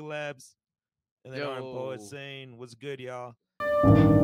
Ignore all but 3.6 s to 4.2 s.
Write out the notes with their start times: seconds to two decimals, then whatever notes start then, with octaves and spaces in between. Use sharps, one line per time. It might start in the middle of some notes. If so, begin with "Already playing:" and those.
Already playing: D5
3.83 A1 G2 D#3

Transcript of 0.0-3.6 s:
Labs, and then Arn Poet saying was good, y'all.